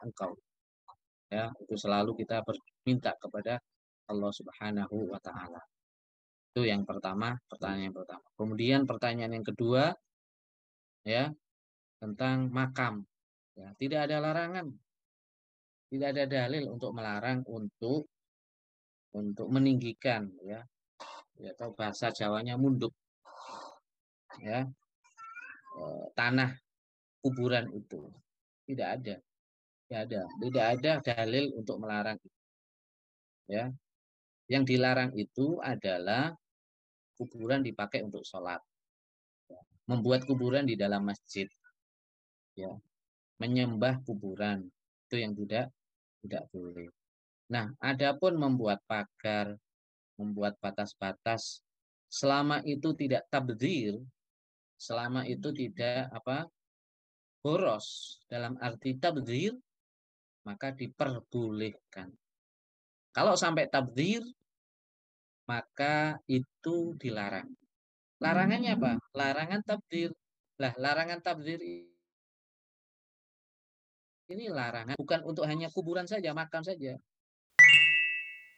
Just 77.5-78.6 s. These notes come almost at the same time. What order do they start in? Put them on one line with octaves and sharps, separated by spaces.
B6 C#7 F7 E7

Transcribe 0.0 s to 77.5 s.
engkau. Ya itu selalu kita berminta kepada Allah Subhanahu wa taala. Itu yang pertama pertanyaan yang pertama. Kemudian pertanyaan yang kedua ya tentang makam. Ya tidak ada larangan. Tidak ada dalil untuk melarang untuk untuk meninggikan ya, ya atau bahasa Jawanya munduk. Ya Eh, tanah kuburan itu. Tidak ada. Tidak ada. Tidak ada dalil untuk melarang itu. Ya. Yang dilarang itu adalah kuburan dipakai untuk sholat. Ya. Membuat kuburan di dalam masjid. Ya. Menyembah kuburan. Itu yang tidak tidak boleh. Nah, adapun membuat pagar, membuat batas-batas, selama itu tidak tabdir, selama itu tidak apa boros dalam arti tabdir maka diperbolehkan. Kalau sampai tabdir maka itu dilarang. Larangannya apa? Larangan tabdir. Lah, larangan tabdir ini larangan bukan untuk hanya kuburan saja, makam saja.